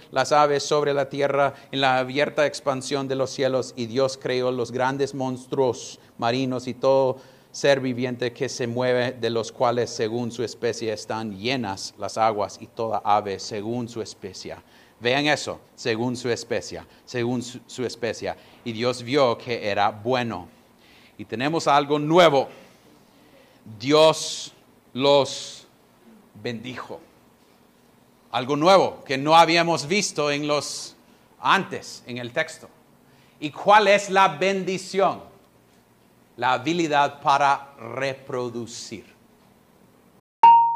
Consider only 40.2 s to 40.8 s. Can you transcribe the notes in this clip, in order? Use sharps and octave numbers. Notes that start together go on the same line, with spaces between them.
A#5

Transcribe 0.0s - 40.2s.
las aves sobre la tierra en la abierta expansión de los cielos. Y Dios creó los grandes monstruos marinos y todo ser viviente que se mueve, de los cuales según su especie están llenas las aguas y toda ave según su especie. Vean eso, según su especie, según su, su especie. Y Dios vio que era bueno. Y tenemos algo nuevo. Dios los bendijo. Algo nuevo que no habíamos visto en los antes en el texto. ¿Y cuál es la bendición? La habilidad para reproducir.